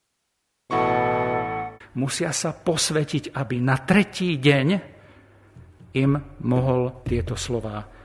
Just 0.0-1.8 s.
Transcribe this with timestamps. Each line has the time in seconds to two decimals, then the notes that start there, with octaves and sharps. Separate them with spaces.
0.71 A1 B2 E4 A4 F#5 C#6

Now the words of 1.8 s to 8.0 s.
Musia sa posvetiť, aby na tretí deň im mohol tieto slova